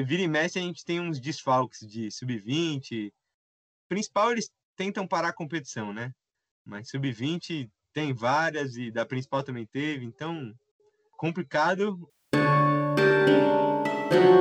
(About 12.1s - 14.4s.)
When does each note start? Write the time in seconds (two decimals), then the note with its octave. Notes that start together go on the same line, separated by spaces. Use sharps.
12.33 D3 C#5 A5
12.97 G4 A#4 A5
13.27 G#3 C#4 D4
13.85 E5
14.11 F3 F#3 F#4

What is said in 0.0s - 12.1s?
vira e mexe a gente tem uns desfalques de sub-20. Principal eles tentam parar a competição, né? Mas sub-20 tem várias e da principal também teve, então complicado,